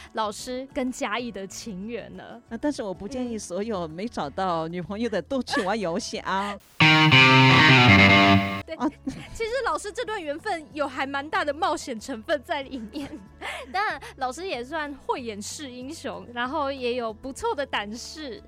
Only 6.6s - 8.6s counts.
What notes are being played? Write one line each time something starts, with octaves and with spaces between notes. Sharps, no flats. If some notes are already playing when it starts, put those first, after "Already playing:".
D#3
C3
E3
D#3
C3
B2
G2
G2
G2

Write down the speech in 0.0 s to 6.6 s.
老师跟嘉义的情缘了。啊，但是我不建议所有没找到女朋友的都去玩游戏啊。